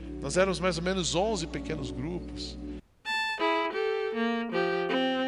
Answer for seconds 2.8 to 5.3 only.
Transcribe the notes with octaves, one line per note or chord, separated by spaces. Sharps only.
A5
E4 G#4
G4 A4
A#3
F3 G4
C4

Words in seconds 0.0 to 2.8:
Nós éramos mais ou menos 11 pequenos grupos.